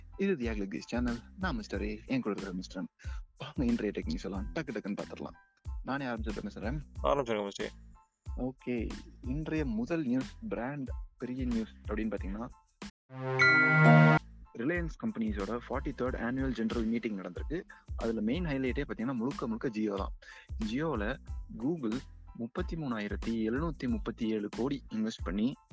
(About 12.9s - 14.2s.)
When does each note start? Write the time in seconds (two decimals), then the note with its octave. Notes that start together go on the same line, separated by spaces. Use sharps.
13.09 C3
13.39 D#3 F6 B6 C#7
13.84 D#2 F5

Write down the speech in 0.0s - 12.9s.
இது the ஆக்லிகிஸ் channel நான் mister A என் கூட இருக்கிற mister வாங்க இன்றைய டெக்னிக்ஸ் எல்லாம் டக்கு டக்குன்னு பார்த்துடலாம். நானே ஆரம்பிச்சிருக்கேன் மிஸ்டர் ஆரம்பிச்சிருங்க மிஸ்டர் ஓகே இன்றைய முதல் நியூஸ் பிராண்ட் பெரிய நியூஸ் அப்படின்னு பார்த்தீங்கன்னா